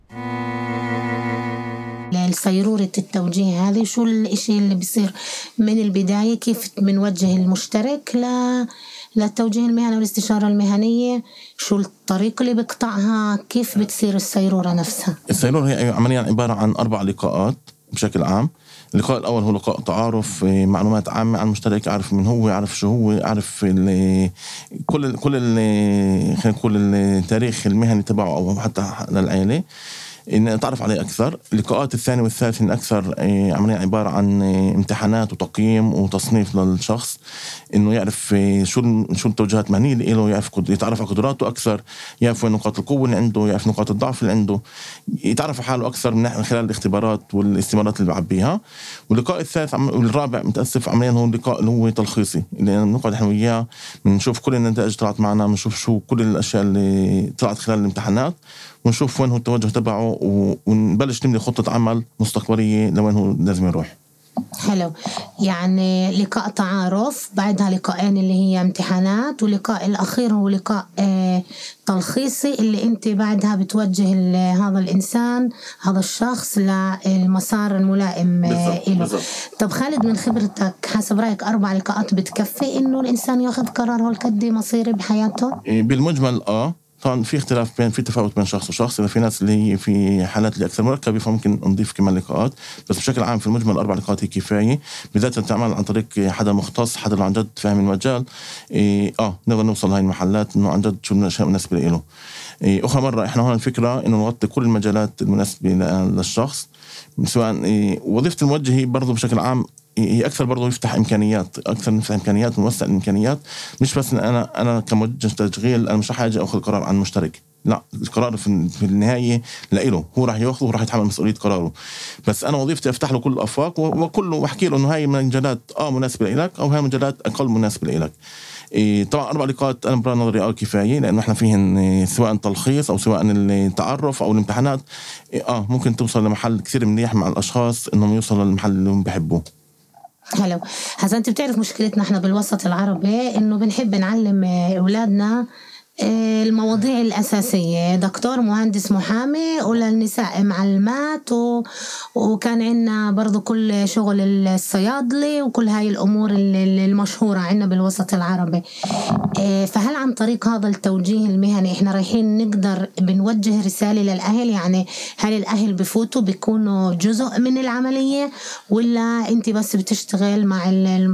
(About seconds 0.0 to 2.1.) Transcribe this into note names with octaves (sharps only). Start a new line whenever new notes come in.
A#2 B3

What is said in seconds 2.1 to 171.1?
صيروره التوجيه هذه شو الإشي اللي بيصير من البداية؟ كيف بنوجه المشترك ل للتوجيه المهني والاستشارة المهنية؟ شو الطريق اللي بقطعها كيف بتصير السيرورة نفسها؟ السيرورة هي عمليا عبارة عن أربع لقاءات بشكل عام. اللقاء الأول هو لقاء تعارف آه، معلومات عامة عن المشترك اعرف من هو اعرف شو هو اعرف كل كل خلينا نقول التاريخ المهني تبعه أو حتى للعيلة. إن نتعرف عليه أكثر. اللقاءات الثانية والثالثة أكثر آه، عملية عبارة عن آه، امتحانات وتقييم وتصنيف للشخص. إنه يعرف آه، شو شو التوجهات المهنيه اللي له يعرف يتعرف على قدراته أكثر يعرف وين نقاط القوة اللي عنده يعرف نقاط الضعف اللي عنده. يتعرف على حاله أكثر من خلال الاختبارات والاستمارات اللي بعبيها. واللقاء الثالث والرابع متأسف عمليا هو اللقاء اللي هو تلخيصي اللي بنقعد إحنا وياه بنشوف كل النتائج طلعت معنا بنشوف شو كل الأشياء اللي طلعت خلال الامتحانات ونشوف وين هو التوجه تبعه ونبلش نبني خطة عمل مستقبلية لوين هو لازم يروح. حلو. يعني لقاء تعارف بعدها لقاءين اللي هي امتحانات ولقاء الأخير هو لقاء آه تلخيصي اللي أنت بعدها بتوجه هذا الإنسان هذا الشخص للمسار الملائم آه له طب خالد من خبرتك حسب رأيك أربع لقاءات بتكفي إنه الإنسان ياخذ قرار هالقد مصيري بحياته؟ إيه، بالمجمل آه. طبعا في اختلاف بين في تفاوت بين شخص وشخص. إذا في ناس اللي هي في حالات اللي أكثر مركبة فممكن نضيف كمان لقاءات. بس بشكل عام في المجمل أربع لقاءات هي كفاية. بالذات تعمل عن طريق حدا مختص حدا عن جد فاهم المجال. إيه آه نقدر نوصل هاي المحلات إنه عن جد شو الاشياء المناسبه له. إيه أخرى مرة إحنا هون الفكرة إنه نغطي كل المجالات المناسبة للشخص. سواء إيه وظيفة الموجه هي برضه بشكل عام أكثر برضه يفتح إمكانيات أكثر نفتح إمكانيات ونوسع الإمكانيات مش بس إن أنا أنا كموجه تشغيل أنا مش رح أجي أخذ قرار عن مشترك. لا القرار في, النهاية لإله. هو راح يأخذه وراح يتحمل مسؤولية قراره. بس أنا وظيفتي أفتح له كل الأفاق وكله وأحكي له إنه هاي مجالات آه مناسبة لك أو هاي مجالات أقل مناسبة لك إيه طبعا أربع لقاءات أنا برا نظري آه كفاية لأنه إحنا فيهن إيه، سواء تلخيص أو سواء التعرف أو الامتحانات. إيه آه ممكن توصل لمحل كثير منيح مع الأشخاص إنهم يوصلوا للمحل اللي هم بيحبوه. حلو هسا انت بتعرف مشكلتنا إحنا بالوسط العربي؟ انه بنحب نعلم اولادنا آه، المواضيع الأساسية. دكتور مهندس محامي وللنساء معلمات و... وكان عندنا برضو كل شغل الصيادلي وكل هاي الأمور المشهورة عندنا بالوسط العربي. آه، فهل عن طريق هذا التوجيه المهني إحنا رايحين نقدر بنوجه رسالة للأهل؟ يعني هل الأهل بفوتوا بيكونوا جزء من العملية ولا أنت بس بتشتغل مع